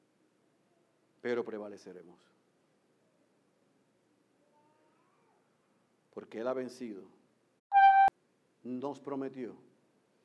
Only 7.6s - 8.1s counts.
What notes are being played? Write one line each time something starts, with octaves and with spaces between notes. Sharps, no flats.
G5